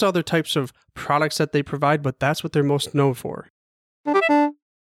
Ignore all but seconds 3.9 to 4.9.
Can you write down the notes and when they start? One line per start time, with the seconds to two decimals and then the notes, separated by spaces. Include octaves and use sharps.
4.07 D4
4.14 G4
4.21 E5
4.29 D4